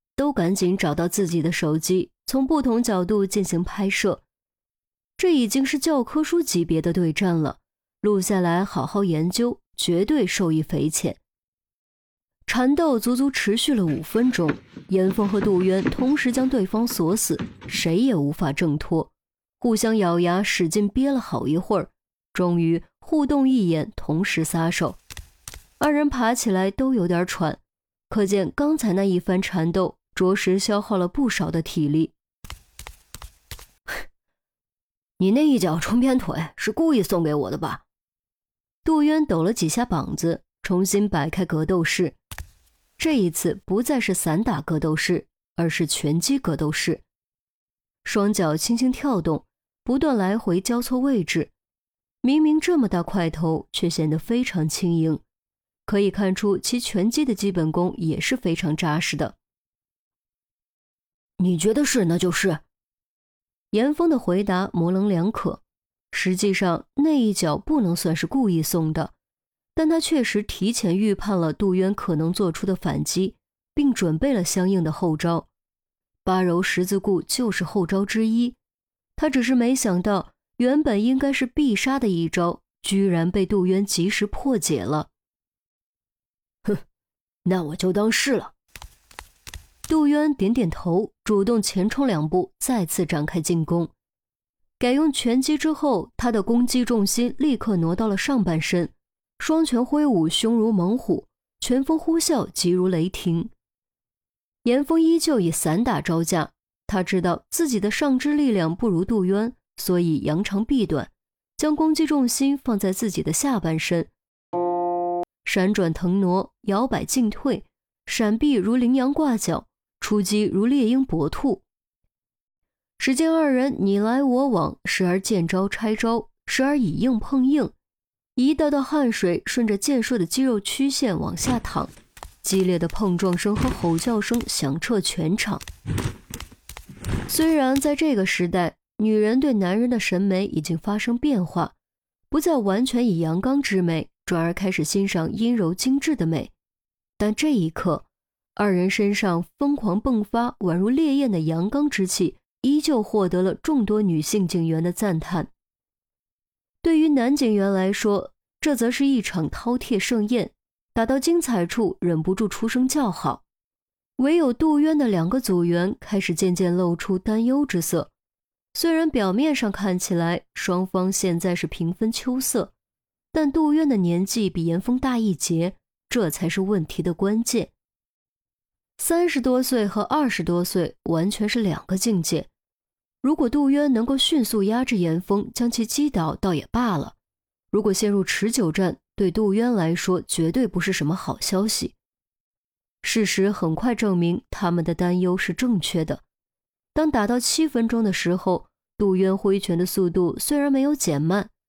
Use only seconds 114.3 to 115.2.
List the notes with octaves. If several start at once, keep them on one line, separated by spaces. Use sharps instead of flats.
F3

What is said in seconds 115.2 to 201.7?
闪转腾挪，摇摆进退，闪避如羚羊挂角，出击如猎鹰搏兔。只见二人你来我往，时而见招拆招，时而以硬碰硬，一道道汗水顺着健硕的肌肉曲线往下淌，激烈的碰撞声和吼叫声响彻全场。虽然在这个时代，女人对男人的审美已经发生变化，不再完全以阳刚之美，转而开始欣赏阴柔精致的美。但这一刻，二人身上疯狂迸发、宛如烈焰的阳刚之气，依旧获得了众多女性警员的赞叹。对于男警员来说，这则是一场饕餮盛宴，打到精彩处，忍不住出声叫好。唯有杜渊的两个组员开始渐渐露出担忧之色。虽然表面上看起来双方现在是平分秋色，但杜渊的年纪比严峰大一截，这才是问题的关键。三十多岁和二十多岁完全是两个境界。如果杜渊能够迅速压制严峰，将其击倒，倒也罢了；如果陷入持久战，对杜渊来说绝对不是什么好消息。事实很快证明，他们的担忧是正确的。当打到七分钟的时候，杜渊挥拳的速度虽然没有减慢，